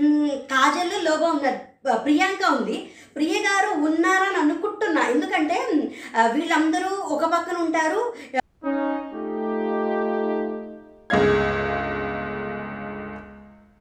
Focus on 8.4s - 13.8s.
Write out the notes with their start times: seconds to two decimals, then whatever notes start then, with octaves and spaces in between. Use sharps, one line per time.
8.65 C#4 D#4
9.12 A3 D#4 F4 G4
11.10 G1 C#2 G#3 D#5 F5 G#6